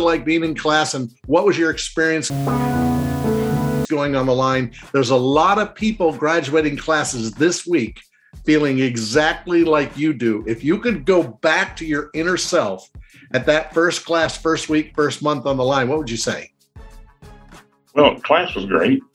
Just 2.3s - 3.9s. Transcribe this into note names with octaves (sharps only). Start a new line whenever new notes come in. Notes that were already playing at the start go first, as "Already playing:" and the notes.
Already playing: C#3
G#3 B3
E2
C#3
A3
D2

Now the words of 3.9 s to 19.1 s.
going on the line? There's a lot of people graduating classes this week feeling exactly like you do. If you could go back to your inner self at that first class, first week, first month on the line, what would you say? Well, class was great.